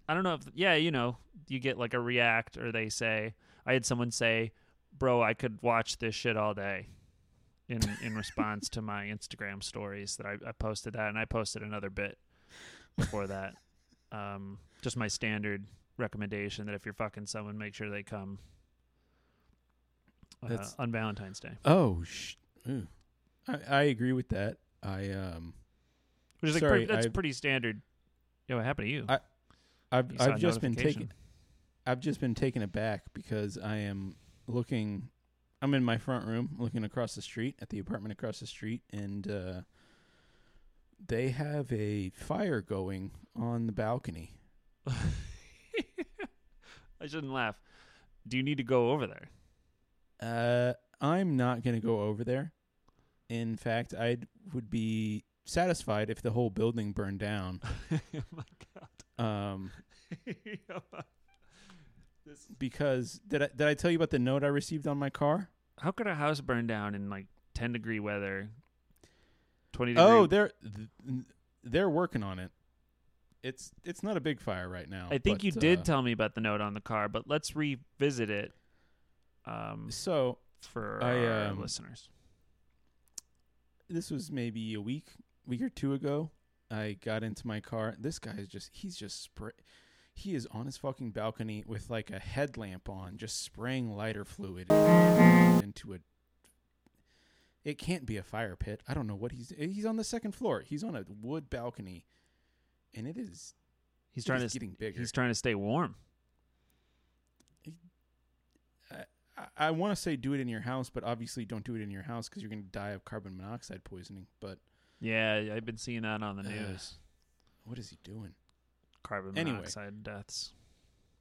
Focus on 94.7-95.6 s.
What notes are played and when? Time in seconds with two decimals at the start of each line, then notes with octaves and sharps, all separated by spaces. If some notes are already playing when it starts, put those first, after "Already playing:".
Already playing: D#3 G#3 D#4
94.86 F3
95.16 A#2 F3 G#3 B3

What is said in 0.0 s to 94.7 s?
I don't know if yeah, you know, you get like a react or they say I had someone say, "Bro, I could watch this shit all day." In in response to my Instagram stories that I, I posted that and I posted another bit before that. Um, just my standard recommendation that if you're fucking someone, make sure they come uh, on Valentine's Day, Oh, sh- I, I agree with that. I um, which is like pretty, that's I've- pretty standard. Yo, what happened to you? I- I've saw a I've just been taken. I've just been taken aback because I am looking. I'm in my front room, looking across the street at the apartment across the street, and uh, they have a fire going on the balcony. I shouldn't laugh. Do you need to go over there? Uh, I'm not going to go over there. In fact, I would be satisfied if the whole building burned down. oh my god. Um, This- because did I did I tell you about the note I received on my car? How could a house burn down in like ten degree weather. Twenty degree. Oh, they're th- they're working on it. It's it's not a big fire right now. I think but, you did uh, tell me about the note on the car, but let's revisit it um, so for I, our um, listeners. this was maybe a week week or two ago. I got into my car. This guy is just he's just spray. He is on his fucking balcony with like a headlamp on, just spraying lighter fluid